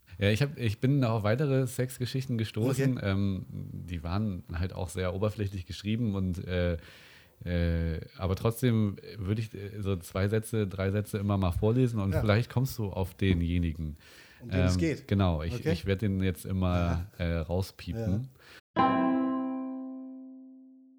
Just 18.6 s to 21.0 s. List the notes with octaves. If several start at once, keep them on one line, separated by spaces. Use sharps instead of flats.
C4 E4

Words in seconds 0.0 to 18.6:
Ja, ich, hab, ich bin auf weitere Sexgeschichten gestoßen. Okay. Ähm, die waren halt auch sehr oberflächlich geschrieben und äh, äh, aber trotzdem würde ich äh, so zwei Sätze, drei Sätze immer mal vorlesen und Ja. vielleicht kommst du auf denjenigen. Um den es geht. Genau, ich, Okay. ich werde den jetzt immer äh, rauspiepen.